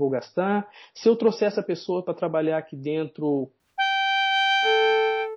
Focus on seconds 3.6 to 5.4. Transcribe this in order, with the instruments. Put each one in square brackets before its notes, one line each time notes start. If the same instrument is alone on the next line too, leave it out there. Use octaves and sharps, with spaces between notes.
[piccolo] G5
[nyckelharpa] A4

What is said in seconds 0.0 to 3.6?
vou gastar, se eu trouxer essa pessoa para trabalhar aqui dentro,